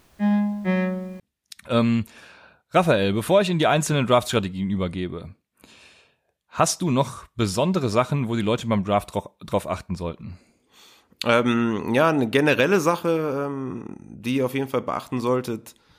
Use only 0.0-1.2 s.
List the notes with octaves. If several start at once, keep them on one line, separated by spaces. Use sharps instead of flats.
G#3
F#3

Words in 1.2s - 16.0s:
Ähm, Raphael, bevor ich in die einzelnen Draft-Strategien übergebe, hast du noch besondere Sachen, wo die Leute beim Draft drauf, achten sollten? Ähm, ja, eine generelle Sache, ähm, die ihr auf jeden Fall beachten solltet,